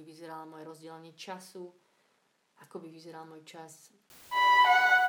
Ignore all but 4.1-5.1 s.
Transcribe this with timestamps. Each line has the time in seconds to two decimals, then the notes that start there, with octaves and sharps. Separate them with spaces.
4.34 B5
4.67 F#5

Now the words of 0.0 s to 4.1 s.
vyzeralo moje rozdelenie času, ako by vyzeral môj čas